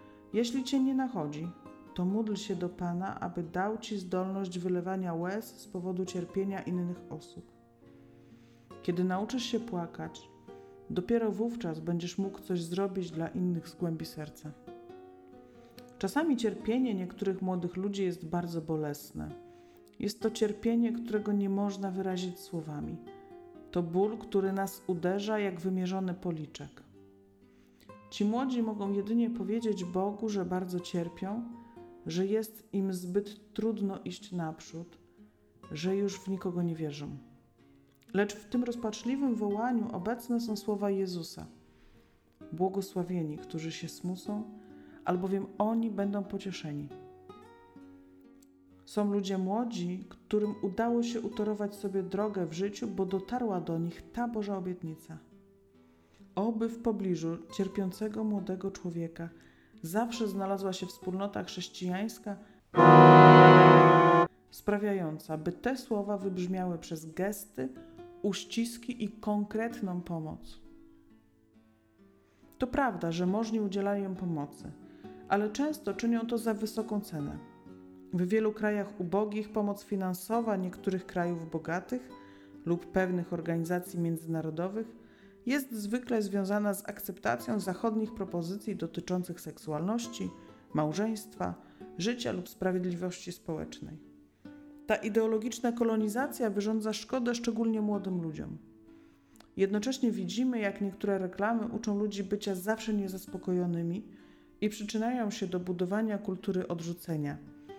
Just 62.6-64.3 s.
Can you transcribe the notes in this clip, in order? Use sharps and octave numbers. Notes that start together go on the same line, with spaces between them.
D#3 E3 F#3 B3 F4